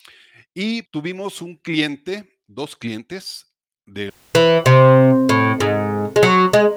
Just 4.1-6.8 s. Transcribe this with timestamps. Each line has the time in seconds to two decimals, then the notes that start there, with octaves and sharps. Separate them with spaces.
4.35 E3
4.66 C3
5.29 A2
5.60 G#2
6.16 G#3
6.23 F#3
6.53 G#3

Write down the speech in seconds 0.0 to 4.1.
Y tuvimos un cliente dos clientes de